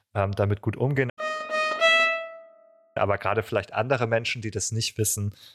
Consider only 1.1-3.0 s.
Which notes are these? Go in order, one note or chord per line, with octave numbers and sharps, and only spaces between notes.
D#5
D#5
E5